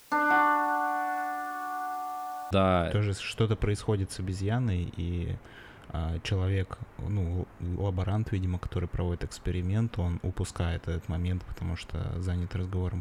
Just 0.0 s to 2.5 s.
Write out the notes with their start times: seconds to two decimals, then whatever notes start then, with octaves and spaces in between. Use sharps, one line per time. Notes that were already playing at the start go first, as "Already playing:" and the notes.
0.12 D4
0.30 F#4